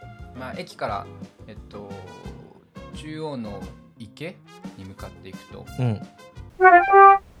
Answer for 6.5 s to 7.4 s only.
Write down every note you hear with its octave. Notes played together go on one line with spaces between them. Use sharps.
F#4
F4
G5
G4